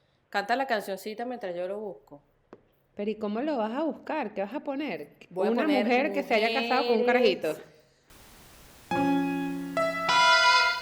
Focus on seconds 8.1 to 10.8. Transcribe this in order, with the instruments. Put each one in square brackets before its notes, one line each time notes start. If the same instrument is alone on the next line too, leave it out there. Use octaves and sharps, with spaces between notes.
[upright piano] F3 C#4 [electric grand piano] G#5
[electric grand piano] E5
[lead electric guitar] B4 [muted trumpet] F5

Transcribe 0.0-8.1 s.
Canta la cancioncita mientras yo lo busco. Pero ¿y cómo lo vas a buscar? ¿Qué vas a poner? Voy a una poner mujer que se haya casado con un carajito.